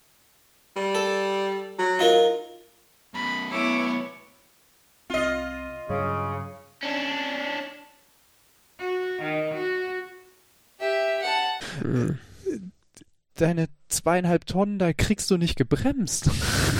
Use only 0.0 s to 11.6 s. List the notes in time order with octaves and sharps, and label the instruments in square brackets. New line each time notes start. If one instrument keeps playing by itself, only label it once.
[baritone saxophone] G3
[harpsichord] A4
[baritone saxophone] F#3
[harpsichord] D#4 F4 A#4
[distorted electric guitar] F#2 B2 [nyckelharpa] B5
[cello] B3 C#5 [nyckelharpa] E4 D6
[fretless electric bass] C2 C4 [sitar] F4 D#5
[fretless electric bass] G2 F#3 [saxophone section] C#3
[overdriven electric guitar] C#4 D4
[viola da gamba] F#4
D#3
F#4
[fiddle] G4 E5
F#5 A5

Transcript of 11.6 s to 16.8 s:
Mhm. Deine zweieinhalb Tonnen, da kriegst du nicht gebremst.